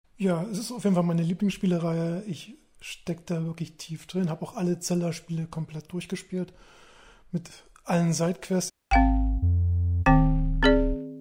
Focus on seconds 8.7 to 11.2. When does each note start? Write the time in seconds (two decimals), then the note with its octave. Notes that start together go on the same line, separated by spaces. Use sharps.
8.91 G#1 C4 F5 G5
9.42 F2
10.06 D1 D#3 C4 G5
10.63 C4 G#4 D5